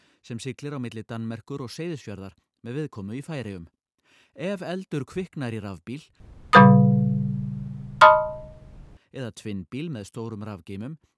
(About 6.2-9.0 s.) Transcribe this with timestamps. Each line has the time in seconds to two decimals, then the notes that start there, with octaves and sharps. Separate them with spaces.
6.53 A#2 C#3 G3 B4 B5 D#6
8.01 D#5 A5 B5 C6 D#6 F6